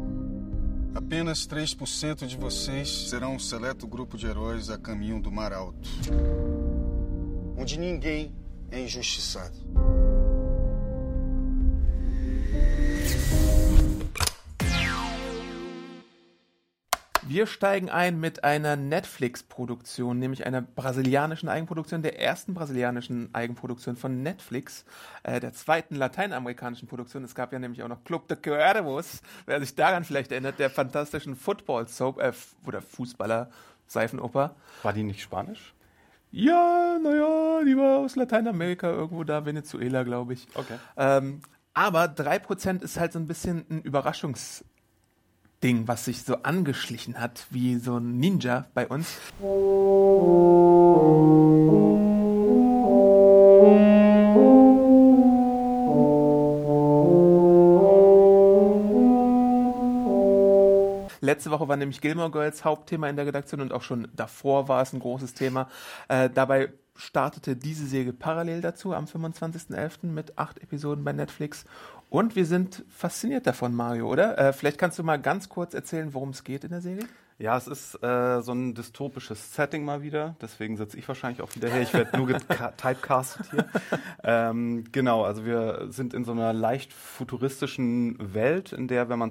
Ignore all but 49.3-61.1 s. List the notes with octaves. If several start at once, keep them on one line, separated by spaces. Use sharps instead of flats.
G3
F3
D#3
G#3
B3
G3
G#3
C4
C4
B3
D3
D3
F3
F3
G3
G#3
B3
B3
G3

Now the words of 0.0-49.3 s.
Apenas 3% de vocês serão um seleto grupo de heróis a caminho do Mar Alto, onde ninguém é injustiçado. Wir steigen ein mit einer Netflix-Produktion, nämlich einer brasilianischen Eigenproduktion, der ersten brasilianischen Eigenproduktion von Netflix, äh, der zweiten lateinamerikanischen Produktion. Es gab ja nämlich auch noch Club de Cuervos, wer sich daran vielleicht erinnert, der fantastischen Football-Soap äh, oder Fußballer-Seifenoper. War die nicht Spanisch? Ja, naja, die war aus Lateinamerika, irgendwo da, Venezuela, glaube ich. Okay. Ähm, aber 3% ist halt so ein bisschen ein Überraschungs- Ding, was sich so angeschlichen hat, wie so ein Ninja bei uns.